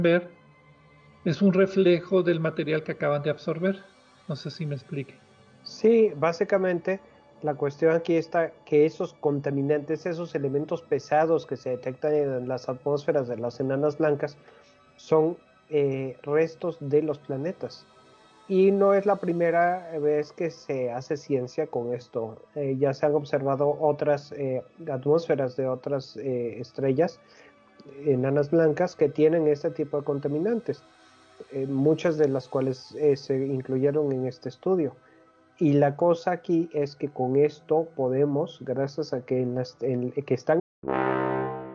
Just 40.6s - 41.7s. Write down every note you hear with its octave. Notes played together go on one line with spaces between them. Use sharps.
C2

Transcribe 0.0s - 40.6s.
ver, es un reflejo del material que acaban de absorber. No sé si me explique. Sí, básicamente la cuestión aquí está que esos contaminantes, esos elementos pesados que se detectan en las atmósferas de las enanas blancas, son eh, restos de los planetas. Y no es la primera vez que se hace ciencia con esto. Eh, ya se han observado otras eh, atmósferas de otras eh, estrellas enanas blancas que tienen este tipo de contaminantes, muchas de las cuales se incluyeron en este estudio. Y la cosa aquí es que con esto podemos, gracias a que, que están